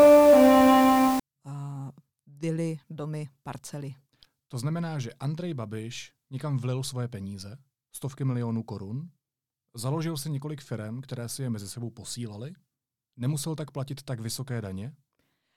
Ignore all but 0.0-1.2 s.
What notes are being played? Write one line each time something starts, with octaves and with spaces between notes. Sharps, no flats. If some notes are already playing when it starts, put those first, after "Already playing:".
Already playing: D4
C4